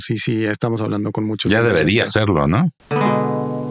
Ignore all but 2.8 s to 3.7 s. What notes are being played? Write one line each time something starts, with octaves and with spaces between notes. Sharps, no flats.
B2 D3 G#3 B3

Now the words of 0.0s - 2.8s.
sí, sí, estamos hablando con muchos. Ya debería serlo, ¿no?